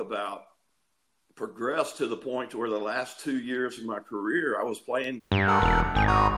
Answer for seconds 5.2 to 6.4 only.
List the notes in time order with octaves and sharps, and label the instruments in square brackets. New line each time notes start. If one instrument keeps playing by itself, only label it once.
[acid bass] G2
[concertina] A4 A#4 F#5
[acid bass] E1
[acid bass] G#1 [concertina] G#4 G5
[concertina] F#4 A#5 D#6